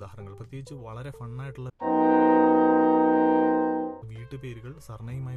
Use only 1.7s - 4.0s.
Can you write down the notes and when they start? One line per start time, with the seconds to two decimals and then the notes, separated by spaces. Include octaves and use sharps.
1.82 F#2 B3 D#4 C5 G5 A#5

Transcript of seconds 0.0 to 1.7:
ഉദാഹരണങ്ങൾ പ്രത്യേകിച്ച് വളരെ ഫണ്ണായിട്ടുള്ള